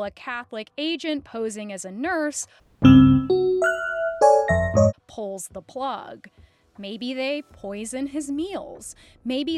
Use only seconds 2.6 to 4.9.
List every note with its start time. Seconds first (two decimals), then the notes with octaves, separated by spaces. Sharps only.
2.82 G#1 C#2 G2 C#3 C4 E6
3.30 F#4
3.62 E5 F6 F#6
4.21 A4 C#5 D5 G#5
4.48 G1 F2 E5 A#6
4.74 F2 G#2 C#5 D#5